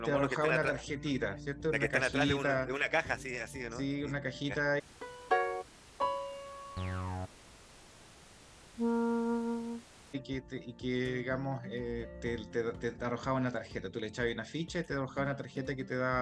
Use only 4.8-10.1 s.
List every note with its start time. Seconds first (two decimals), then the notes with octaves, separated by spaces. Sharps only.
5.01 B4
5.31 F#4 A#4 C#5 F#5
6.00 C#5 B5
6.77 F#2
8.77 A#3